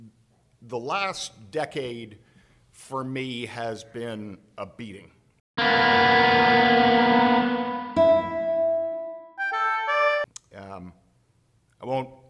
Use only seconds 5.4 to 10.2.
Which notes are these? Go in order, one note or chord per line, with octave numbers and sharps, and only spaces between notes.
A#3 B3
E4
G5
A4
D5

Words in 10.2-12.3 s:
Um, I won't